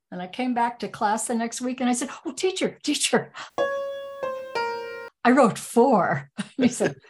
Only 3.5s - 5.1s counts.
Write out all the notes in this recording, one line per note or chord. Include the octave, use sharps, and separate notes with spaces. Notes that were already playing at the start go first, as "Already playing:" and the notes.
C#5
C5
A#4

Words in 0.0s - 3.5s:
And I came back to class the next week and I said, Oh, teacher, teacher,